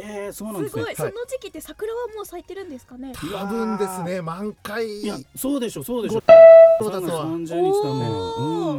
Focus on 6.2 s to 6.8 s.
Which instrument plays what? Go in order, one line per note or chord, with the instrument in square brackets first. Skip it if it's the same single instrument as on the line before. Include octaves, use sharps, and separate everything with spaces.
[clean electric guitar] E5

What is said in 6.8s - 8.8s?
3月頃だとは。30日だもん。